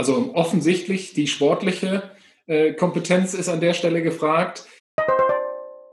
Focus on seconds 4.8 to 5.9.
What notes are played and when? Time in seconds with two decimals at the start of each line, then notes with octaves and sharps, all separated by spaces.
4.98 D#5
5.08 C5
5.19 C5
5.29 D5